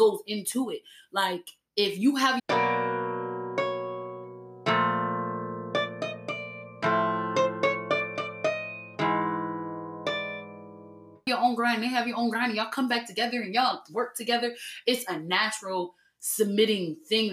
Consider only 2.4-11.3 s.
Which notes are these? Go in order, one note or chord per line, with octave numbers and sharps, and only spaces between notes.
B2 F#3 A#3 D5
C#5
A#2 F3 A3
D5
D#5
D5
A2 F3 A3
C5
C#5
D5
D5
D#5
G#2 E3 G#3
D5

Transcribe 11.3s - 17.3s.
your own grind, they have your own grind, and y'all come back together and y'all work together, it's a natural submitting thing